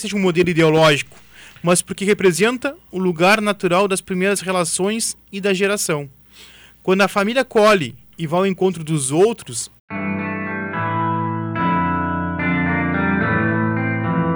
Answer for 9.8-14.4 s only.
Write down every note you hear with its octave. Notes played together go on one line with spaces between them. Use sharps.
G2 E3 A3
A3
G3
A2 E3 E4
F2 D3 E4
F2 D3 D4
A#3
G3
A2 E3 A3
C4
F2 E3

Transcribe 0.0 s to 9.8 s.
seja um modelo ideológico, mas porque representa o lugar natural das primeiras relações e da geração. Quando a família colhe e vai ao encontro dos outros,